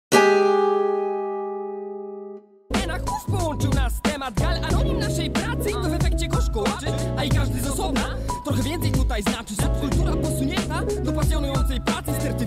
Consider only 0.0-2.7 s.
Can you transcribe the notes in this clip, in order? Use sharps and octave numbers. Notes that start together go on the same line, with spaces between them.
G#3 G4 G#4 G#5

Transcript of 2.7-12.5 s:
genach ów połączył nas. Temat gal anonim naszej pracy To w efekcie koszkołaczy A i każdy z osobna. Trochę więcej tutaj znaczy Subkultura posunięta do pasjonującej pracy Sterty